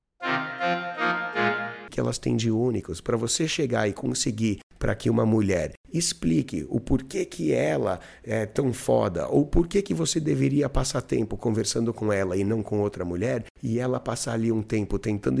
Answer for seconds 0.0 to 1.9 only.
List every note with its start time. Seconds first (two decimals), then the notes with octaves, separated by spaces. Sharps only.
0.22 C3 D#3 C4 F4
0.60 F3 C4 F4
0.97 F3 A#3 D#4
1.34 A#2 G#3 F4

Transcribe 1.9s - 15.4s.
que elas têm de únicos, para você chegar e conseguir para que uma mulher explique o porquê que ela é tão foda ou porquê que você deveria passar tempo conversando com ela e não com outra mulher e ela passar ali um tempo tentando